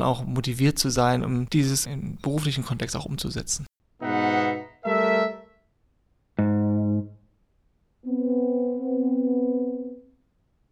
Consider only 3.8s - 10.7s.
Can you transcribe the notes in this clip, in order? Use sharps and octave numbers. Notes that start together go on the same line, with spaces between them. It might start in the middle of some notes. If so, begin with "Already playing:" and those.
G#2 B2 B3 D#4 E5 F#5
G3 A3 A#4 E5
G#2
B3 C4